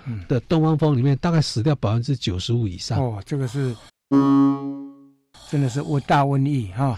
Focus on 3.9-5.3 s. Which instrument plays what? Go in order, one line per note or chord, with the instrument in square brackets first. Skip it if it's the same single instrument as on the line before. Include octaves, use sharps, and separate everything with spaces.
[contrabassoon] C#3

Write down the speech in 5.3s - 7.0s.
真的是瘟大瘟疫哈！